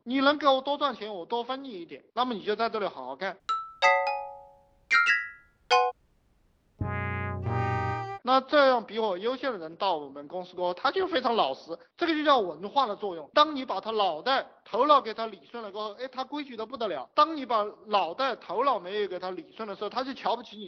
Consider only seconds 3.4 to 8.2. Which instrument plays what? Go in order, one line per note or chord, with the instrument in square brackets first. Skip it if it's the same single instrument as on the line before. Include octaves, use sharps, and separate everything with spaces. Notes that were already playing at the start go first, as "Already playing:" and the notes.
[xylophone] E6
C#5 F#5 A5 D#6 B6 C7
G#5
E6 F6 G6 A#6 C7 D7
G#6 A#6 B6 E7 F7
B4 F#5 G#5 C6
[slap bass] F#2 B2 [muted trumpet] G#3
[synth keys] A#2 [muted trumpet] D#4 [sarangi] G4